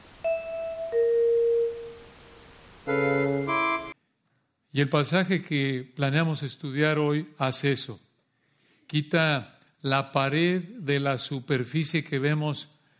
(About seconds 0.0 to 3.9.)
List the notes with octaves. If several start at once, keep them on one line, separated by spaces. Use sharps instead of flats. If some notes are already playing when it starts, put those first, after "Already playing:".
E5
A#4
C#3 A4 B4 F5
E4 C6 D6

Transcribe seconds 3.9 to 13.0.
Y el pasaje que planeamos estudiar hoy hace eso. Quita la pared de la superficie que vemos